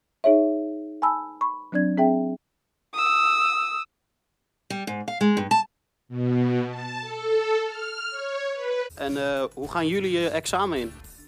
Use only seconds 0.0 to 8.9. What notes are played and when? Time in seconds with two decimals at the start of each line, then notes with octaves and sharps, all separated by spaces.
0.24 D#4 G#4 C#5 E5
1.02 G#5 A5 B5 E6
1.41 B5 C#6
1.72 F#3 C4 D4 D5 G#6
1.98 C4 G#4 E5 G5
2.93 D#6 E6
4.70 G3
4.87 G#2
5.08 F5
5.21 G#3
5.37 G2
5.51 A5
6.08 B2
6.68 A5
7.01 A4
7.65 F6
8.11 C#5
8.53 B4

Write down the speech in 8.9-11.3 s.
En eh, hoe gaan jullie je examen in?